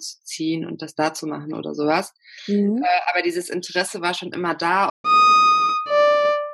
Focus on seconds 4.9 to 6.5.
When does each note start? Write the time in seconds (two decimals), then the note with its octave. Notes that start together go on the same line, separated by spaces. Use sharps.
5.07 D#6
5.89 D5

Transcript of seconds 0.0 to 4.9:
zu ziehen und das da zu machen oder sowas. Mhm. Äh, aber dieses Interesse war schon immer da